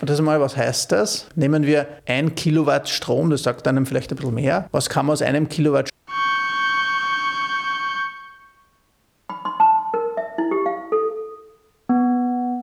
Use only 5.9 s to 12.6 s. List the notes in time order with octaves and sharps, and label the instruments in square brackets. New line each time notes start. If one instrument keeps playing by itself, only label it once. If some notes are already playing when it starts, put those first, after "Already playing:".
[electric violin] C#6 G6
[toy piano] B5
C6
A5
A#4
E5
E4
G4
F5
A4
[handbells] B3